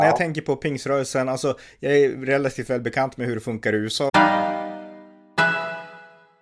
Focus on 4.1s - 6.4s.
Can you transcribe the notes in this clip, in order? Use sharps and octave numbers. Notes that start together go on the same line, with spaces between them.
G3 B3 D#4 B4 D#5 F5
G#4 B4 E5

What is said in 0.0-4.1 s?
när jag tänker på pingsrörelsen, alltså jag är relativt väl bekant med hur det funkar i USA